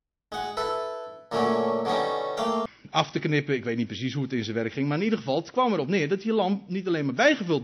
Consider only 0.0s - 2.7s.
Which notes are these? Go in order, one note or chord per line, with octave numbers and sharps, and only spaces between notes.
G#3 F#5
E4 A4 B4
A#2 D3 F#3 A3 C#4
B2 D3 G3 C#4 D#4
A3 A#3 F5 G5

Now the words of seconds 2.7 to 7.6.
af te knippen. Ik weet niet precies hoe het in zijn werk ging. Maar in ieder geval, het kwam erop neer dat die lamp niet alleen maar bijgevuld